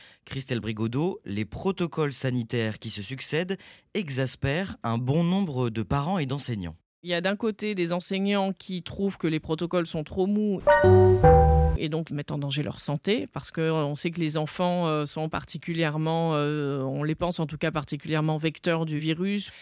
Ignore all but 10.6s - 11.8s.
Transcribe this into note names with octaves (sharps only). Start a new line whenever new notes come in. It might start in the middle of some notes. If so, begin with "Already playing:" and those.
D5 A#5 F#6 A#6
G2 F#4
A1 D2 D#3 B4 G5